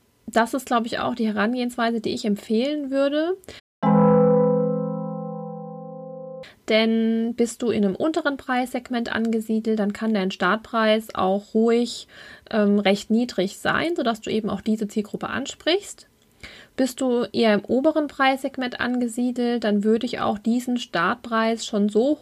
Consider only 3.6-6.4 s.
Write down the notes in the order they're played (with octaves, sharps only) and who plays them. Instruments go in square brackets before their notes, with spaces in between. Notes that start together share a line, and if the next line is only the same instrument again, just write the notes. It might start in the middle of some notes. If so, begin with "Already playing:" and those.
[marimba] E3 G#3 [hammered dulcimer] C4 B4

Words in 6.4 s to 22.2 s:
Denn bist du in einem unteren Preissegment angesiedelt, dann kann dein Startpreis auch ruhig ähm, recht niedrig sein, sodass du eben auch diese Zielgruppe ansprichst. Bist du eher im oberen Preissegment angesiedelt, dann würde ich auch diesen Startpreis schon so